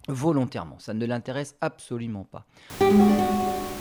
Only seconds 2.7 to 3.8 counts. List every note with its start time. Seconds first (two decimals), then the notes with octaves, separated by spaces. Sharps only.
2.81 G4
2.90 G#3
3.00 F#4
3.09 D4
3.19 F#4